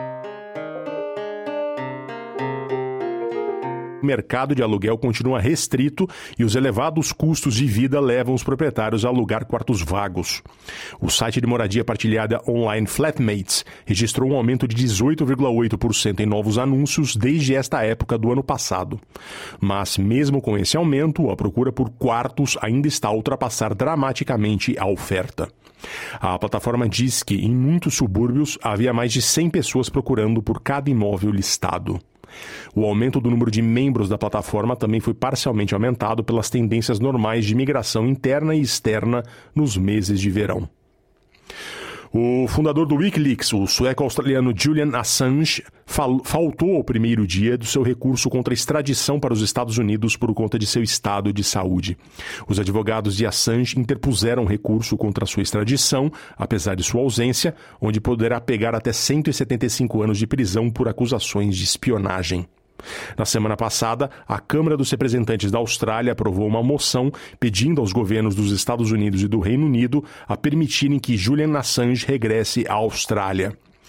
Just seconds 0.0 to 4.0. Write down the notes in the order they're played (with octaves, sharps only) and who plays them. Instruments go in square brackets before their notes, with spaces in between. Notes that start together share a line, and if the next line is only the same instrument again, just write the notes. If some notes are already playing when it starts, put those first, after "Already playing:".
Already playing: [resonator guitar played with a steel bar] C3 [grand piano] D#5
[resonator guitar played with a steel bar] G#3
[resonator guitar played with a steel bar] D#3 [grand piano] D5
[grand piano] C5
[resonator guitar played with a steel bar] D4 [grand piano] A#4
[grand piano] G#4
[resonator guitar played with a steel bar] G#3
D4
C3
A#3
[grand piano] G4
[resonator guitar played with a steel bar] C3 [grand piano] G#4
[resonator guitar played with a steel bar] C3 [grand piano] G4
[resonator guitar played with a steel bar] A#3 [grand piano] F4
[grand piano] A#4
[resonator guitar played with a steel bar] A#3 [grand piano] G#4
[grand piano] G4
[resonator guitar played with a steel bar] C3 [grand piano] F4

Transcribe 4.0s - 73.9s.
o mercado de aluguel continua restrito e os elevados custos de vida levam os proprietários a alugar quartos vagos. O site de moradia partilhada online Flatmates registrou um aumento de 18,8% em novos anúncios desde esta época do ano passado. Mas, mesmo com esse aumento, a procura por quartos ainda está a ultrapassar dramaticamente a oferta. A plataforma diz que, em muitos subúrbios, havia mais de 100 pessoas procurando por cada imóvel listado. O aumento do número de membros da plataforma também foi parcialmente aumentado pelas tendências normais de migração interna e externa nos meses de verão. O fundador do Wikileaks, o sueco-australiano Julian Assange, fal faltou ao primeiro dia do seu recurso contra a extradição para os Estados Unidos por conta de seu estado de saúde. Os advogados de Assange interpuseram recurso contra sua extradição, apesar de sua ausência, onde poderá pegar até 175 anos de prisão por acusações de espionagem. Na semana passada, a Câmara dos Representantes da Austrália aprovou uma moção pedindo aos governos dos Estados Unidos e do Reino Unido a permitirem que Julian Assange regresse à Austrália.